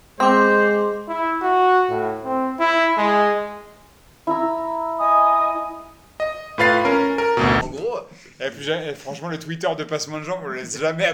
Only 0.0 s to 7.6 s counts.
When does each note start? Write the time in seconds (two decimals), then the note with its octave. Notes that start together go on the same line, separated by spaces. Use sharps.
0.20 G#3 C4 C5 C6 D6
1.08 E4
1.42 F#4
1.90 A2
2.24 C4
2.59 E4
2.97 G#3
4.27 E4 A#5 E6
4.98 D#5 G#5 D#6
6.20 D#5
6.58 A2 F4 B4 F5 A6 C7
6.85 C#4 A#4
7.18 A#4
7.37 A1 D2 B2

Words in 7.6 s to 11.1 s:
En gros, Et plus jamais- franchement, le Twitter de Passement de Jambes, on le laisse jamais à